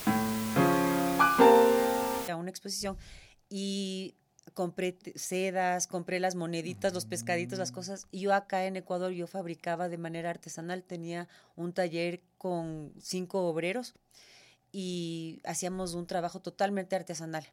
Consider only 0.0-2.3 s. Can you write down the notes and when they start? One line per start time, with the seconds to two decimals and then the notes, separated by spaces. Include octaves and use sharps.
0.07 A2
0.56 C#3 F3 C#4
1.19 G#5 D6 F#6
1.38 A#3 C4 G4 A#4 F5 A5